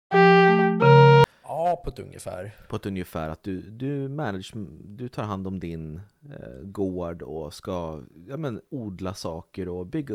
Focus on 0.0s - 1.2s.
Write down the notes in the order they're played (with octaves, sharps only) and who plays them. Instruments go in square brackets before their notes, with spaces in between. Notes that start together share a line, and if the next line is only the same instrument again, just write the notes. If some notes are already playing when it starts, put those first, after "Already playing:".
[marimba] F3 [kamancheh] G4
[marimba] A3
[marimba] C#3 [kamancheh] A#4